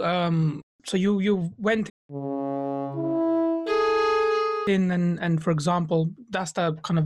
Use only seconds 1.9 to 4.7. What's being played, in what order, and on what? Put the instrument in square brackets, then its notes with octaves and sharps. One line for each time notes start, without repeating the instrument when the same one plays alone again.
[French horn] C#3
E4
[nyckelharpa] G#4 [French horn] A4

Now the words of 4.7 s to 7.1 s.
in and and for example that's the kind of